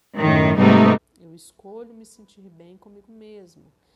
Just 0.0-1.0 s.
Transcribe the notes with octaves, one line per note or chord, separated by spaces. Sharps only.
F#2 A2 D#3
G#2 C3 G3 A3 B3 D#4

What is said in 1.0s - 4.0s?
Eu escolho me sentir bem comigo mesmo.